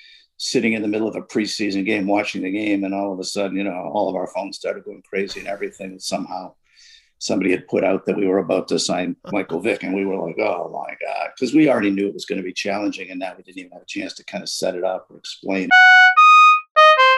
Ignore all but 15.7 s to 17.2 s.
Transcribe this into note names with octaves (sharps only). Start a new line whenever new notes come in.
F#5
D#6
D#5
C5